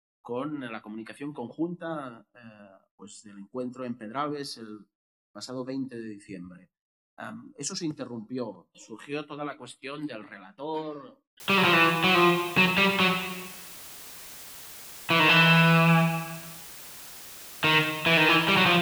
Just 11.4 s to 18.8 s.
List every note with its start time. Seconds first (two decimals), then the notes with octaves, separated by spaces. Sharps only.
11.50 G3
11.58 F#3
11.64 F3
11.73 E3
12.04 F#3
12.15 F3
12.57 F#3
12.78 G3
13.00 F#3
15.10 E3
15.20 D#3
15.29 E3
17.64 D#3
18.06 E3
18.17 D#3
18.29 E3
18.48 G3
18.57 F#3
18.66 F3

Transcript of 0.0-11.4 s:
con la comunicación conjunta uh, pues del encuentro en Pedralbes el pasado 20 de diciembre. Um, eso se interrumpió, surgió toda la cuestión del relator,